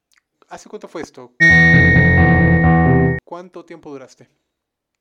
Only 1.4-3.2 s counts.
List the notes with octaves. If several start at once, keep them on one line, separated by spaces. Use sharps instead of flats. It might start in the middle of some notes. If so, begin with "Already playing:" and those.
Already playing: E3 A#6 C#7
E2
F1
F1
E2
E2
E2
C3